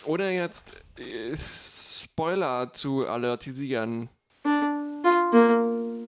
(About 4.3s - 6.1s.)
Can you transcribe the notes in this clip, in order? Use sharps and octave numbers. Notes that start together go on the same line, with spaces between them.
D4
F4
A#3